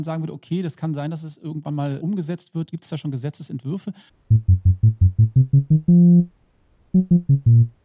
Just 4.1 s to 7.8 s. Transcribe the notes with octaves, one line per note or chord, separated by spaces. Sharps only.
A2
F#2
F#2
A2
F#2
A2
C3
C#3
D#3
F3
F#3
F3
C#3
A#2